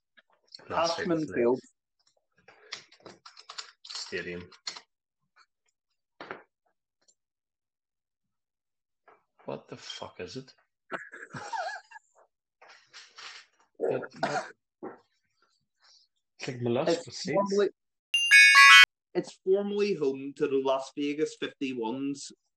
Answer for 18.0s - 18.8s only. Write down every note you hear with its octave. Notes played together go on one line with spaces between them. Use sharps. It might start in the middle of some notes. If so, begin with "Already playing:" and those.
F7
G#6 A6 C#7 D#7
C#6 G#6 B6 D7
E6 F#6 E7 F#7 G7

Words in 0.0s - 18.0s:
Cashman Field. Stadium. What the fuck is it? It's like It's formerly,